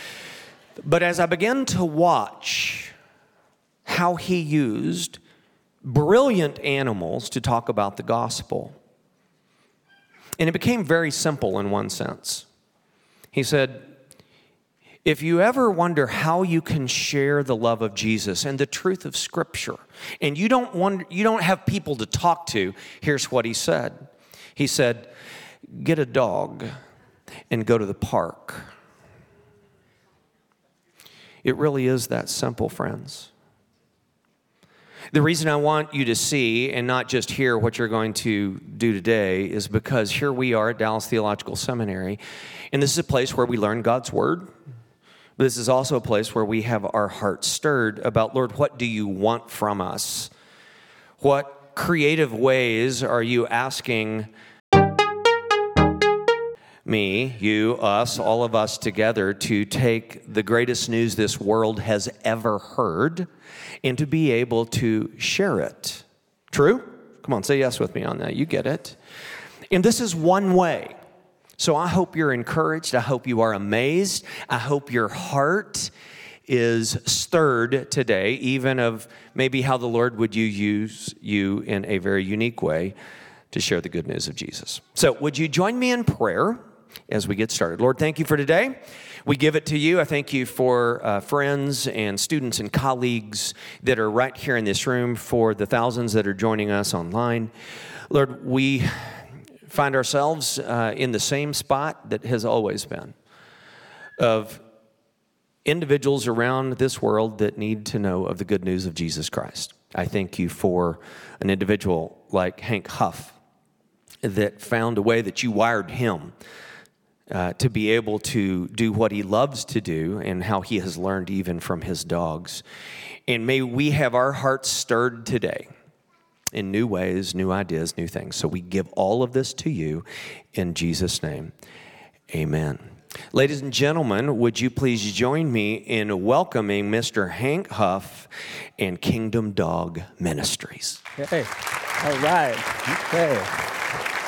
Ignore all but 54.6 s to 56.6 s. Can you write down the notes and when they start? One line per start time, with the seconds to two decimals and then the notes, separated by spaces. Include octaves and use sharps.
54.73 G2 D#3 G3 G4
54.99 G#4
55.25 A#4
55.51 G#4
55.76 D#2 D#3 G3 G#4
56.02 G#4
56.28 A#4